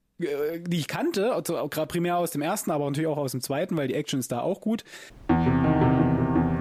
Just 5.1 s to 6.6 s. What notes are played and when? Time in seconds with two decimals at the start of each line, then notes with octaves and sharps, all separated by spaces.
5.29 E2
5.46 C3
5.64 D#3
5.81 C3
5.99 E2
6.18 C3
6.36 E2